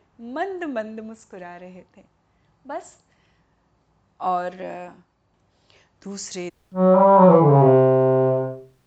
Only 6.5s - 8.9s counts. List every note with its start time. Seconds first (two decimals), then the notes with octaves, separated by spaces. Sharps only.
6.74 F#3
6.97 G3
7.19 F#3
7.29 E3
7.41 D3
7.51 C#3
7.62 C3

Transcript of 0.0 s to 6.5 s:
मंद मंद मुस्कुरा रहे थे। बस। और, दूसरे